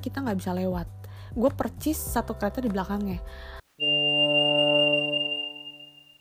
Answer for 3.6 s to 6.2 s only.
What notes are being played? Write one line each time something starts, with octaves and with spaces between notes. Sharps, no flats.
D3 F7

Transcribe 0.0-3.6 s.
kita nggak bisa lewat. Gue percis satu kereta di belakangnya